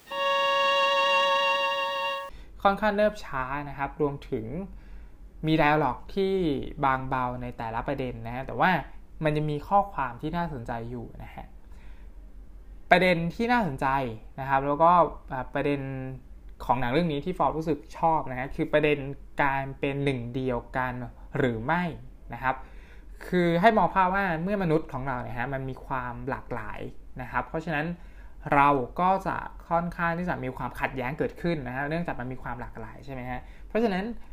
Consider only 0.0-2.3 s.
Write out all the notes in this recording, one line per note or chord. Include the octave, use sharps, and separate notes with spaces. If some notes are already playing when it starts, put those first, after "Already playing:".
C#5 A#5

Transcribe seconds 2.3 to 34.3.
ค่อนข้างเนิบช้านะครับ รวมถึงมีไดอะล็อกที่บางเบาในแต่ละประเด็นนะฮะแต่ว่ามันจะมีข้อความที่น่าสนใจอยู่นะฮะประเด็นที่น่าสนใจนะครับ แล้วก็ประเด็นของหนังเรื่องนี้ที่ฟอร์รู้สึกชอบนะฮะคือประเด็นการเป็นหนึ่งเดียวกันหรือไม่นะครับคือให้มองภาพว่าเมื่อมนุษย์ของเราเนี่ยฮะมันมีความหลากหลายนะครับ เพราะฉะนั้นเราก็จะค่อนข้างที่จะมีความขัดแย้งเกิดขึ้นนะฮะเนื่องจากมันมีความหลากหลายใช่ไหมฮะเพราะฉะนั้น